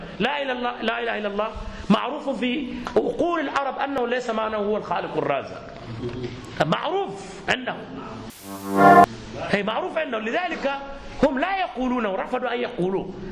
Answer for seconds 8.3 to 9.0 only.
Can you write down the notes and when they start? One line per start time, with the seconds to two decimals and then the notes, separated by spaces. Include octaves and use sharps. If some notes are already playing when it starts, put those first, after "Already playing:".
8.40 G2
8.59 G2
8.77 D#3 F4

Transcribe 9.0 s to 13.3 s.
هي معروف عندهم لذلك هم لا يقولونه رفضوا أن يقولوه